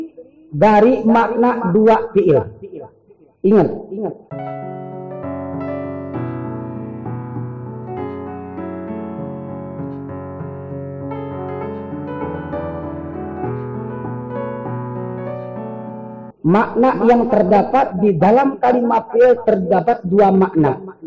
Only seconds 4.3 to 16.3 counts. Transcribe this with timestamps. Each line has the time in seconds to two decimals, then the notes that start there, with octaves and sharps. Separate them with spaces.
4.31 C#3 E5
4.39 F#5
4.47 E5
4.62 F#3
4.92 F#3
5.11 D5
5.23 F#2 E5
5.53 C#3
5.60 E5
5.68 D5
5.84 F#2
6.14 B2 E4
6.45 A3
6.75 A3
7.06 B2
7.36 B2
7.66 A3
7.87 F#4
7.97 F#2 G#4
8.26 F#3 F#4
8.57 F#3 E4
8.88 A3
9.18 C#3
9.48 F#2
9.78 C#3
10.09 F#2
10.40 C#3
10.71 C#3
11.01 F#2
11.11 A4
11.15 G#4
11.31 F#2
11.37 F#4
11.48 G#4
11.61 G#3 A4
11.91 D3
12.07 B4
12.21 E2 A4
12.34 B4
12.52 E2 D5
12.83 D3 E4
13.13 G#3 F#4
13.37 F#4
13.43 B2 G#4
13.74 A3
13.90 B4
14.04 B2
14.30 B4
14.35 A3 C#5
14.65 B2
14.95 F#3
15.18 C#5
15.26 F#3 D5
15.56 A3
15.87 A3